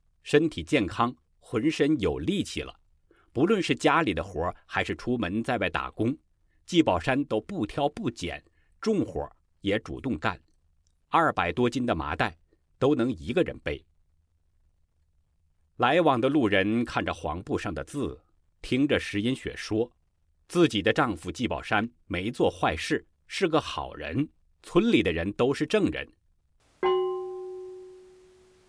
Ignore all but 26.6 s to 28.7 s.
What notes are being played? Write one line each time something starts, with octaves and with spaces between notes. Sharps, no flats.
F#4 G5 C6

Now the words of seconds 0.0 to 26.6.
身体健康。浑身有力气了，不论是家里的活还是出门在外打工，季宝山都不挑不拣，重活也主动干，二百多斤的麻袋都能一个人背。来往的路人看着黄布上的字，听着石英雪说，自己的丈夫季宝山没做坏事，是个好人，村里的人都是证人，